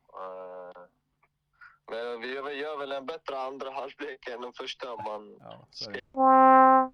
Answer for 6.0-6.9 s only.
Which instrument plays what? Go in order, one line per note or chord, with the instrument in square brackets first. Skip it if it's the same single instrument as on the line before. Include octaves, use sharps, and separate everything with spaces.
[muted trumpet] C4